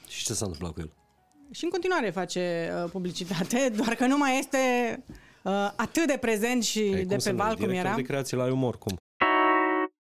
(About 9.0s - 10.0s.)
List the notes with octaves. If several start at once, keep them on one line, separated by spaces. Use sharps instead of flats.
D#4 E4 F#4 C#5 E5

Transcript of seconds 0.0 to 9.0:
Și ce s-a întâmplat cu el? Și în continuare face uh, publicitate, doar că nu mai este uh, atât de prezent și Ei, de pe val cum era. de creație la umor, cum?